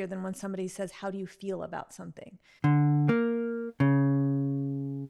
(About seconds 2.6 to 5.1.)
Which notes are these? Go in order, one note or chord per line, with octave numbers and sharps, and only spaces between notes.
D3
A#3
C#3